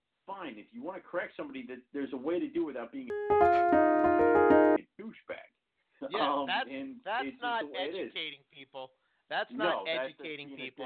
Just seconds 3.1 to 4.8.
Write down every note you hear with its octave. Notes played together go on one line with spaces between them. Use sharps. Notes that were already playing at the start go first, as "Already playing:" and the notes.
Already playing: G#4
G#4
F4
D#4
F4
A#4
G#4
D#4